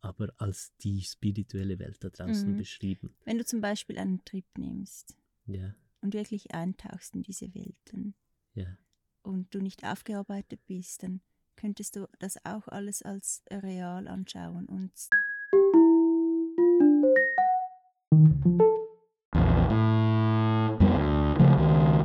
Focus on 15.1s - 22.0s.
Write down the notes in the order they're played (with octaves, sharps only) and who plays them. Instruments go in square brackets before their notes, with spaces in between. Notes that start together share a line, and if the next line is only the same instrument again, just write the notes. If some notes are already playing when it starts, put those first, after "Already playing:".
[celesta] G#6
G4
E4
F4
D4
C5
A#6
F#5
[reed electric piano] D#3
C#2
F3
A4
[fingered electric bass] A#1 E2
A2
F2 G3 B3
D2
C#3 F3 A3
C#2 D#3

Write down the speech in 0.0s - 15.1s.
aber als die spirituelle Welt da draußen Mhm. beschrieben. Wenn du zum Beispiel einen Trip nimmst Ja, und wirklich eintauchst in diese Welten ja. und du nicht aufgearbeitet bist, dann könntest du das auch alles als real anschauen und